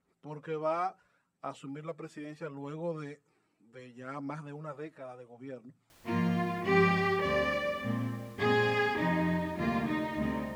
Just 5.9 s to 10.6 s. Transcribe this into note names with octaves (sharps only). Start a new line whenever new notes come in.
G#2 F3 A#3 F4
G2 F3 G#3 C4 G4
D2 D3 G3 C4 D5
A#2 G#3 C4
A#2 G#3 C4 G#4
F2 C3 F3 D#4
D2 C3 G3 A#3 F4
D#4
D2 C3 G3 C4